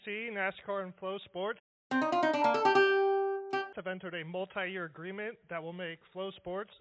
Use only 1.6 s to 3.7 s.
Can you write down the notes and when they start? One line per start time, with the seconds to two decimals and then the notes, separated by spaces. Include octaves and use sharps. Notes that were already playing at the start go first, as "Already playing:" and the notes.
1.91 C4
2.02 D#4
2.12 F4
2.23 D#4
2.33 D4
2.44 A#3
2.54 A4
2.65 G4
2.75 G4
3.53 G4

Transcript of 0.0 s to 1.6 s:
see, NASCAR and FloSports